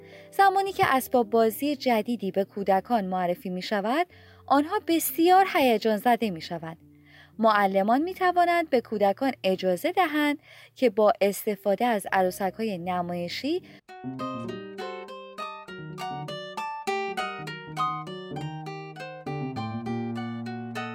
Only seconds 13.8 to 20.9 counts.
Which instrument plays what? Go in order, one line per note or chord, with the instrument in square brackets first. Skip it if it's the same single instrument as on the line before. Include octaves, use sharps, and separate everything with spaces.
[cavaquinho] F#4
[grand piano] C3
[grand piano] C3 [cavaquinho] C5 D#5
[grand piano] A#2
F#3
[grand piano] G3 [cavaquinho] D#4
[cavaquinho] F#4 A4 C5
C5
D#5 A5 D6
[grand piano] F#3 [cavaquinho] A#4
[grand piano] D#3
F#3
[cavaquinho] F#5 A#5 D6
[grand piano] D3
D#3
[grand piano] F#3 [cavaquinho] D5
[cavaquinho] A5 D6
[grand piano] A3 [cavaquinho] G4
[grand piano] F#3
[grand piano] G3 [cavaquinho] A#4 D#5 F#5
[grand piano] D#3
[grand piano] F#3 [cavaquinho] A#4
[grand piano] D#3
[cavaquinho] F#5 C6 D#6
[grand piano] D#3
[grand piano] F#3 [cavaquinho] D5
[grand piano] D3
[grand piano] D#3 [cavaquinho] G5 A#5
[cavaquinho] G4
C5 F#5
[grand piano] D3 [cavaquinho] G4
[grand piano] C3
[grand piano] A2 [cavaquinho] D5 G5 C6
[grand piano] A#2
[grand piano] A#2 [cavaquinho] G4
[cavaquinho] D5 F#5
F#4
A4 D#5 F#5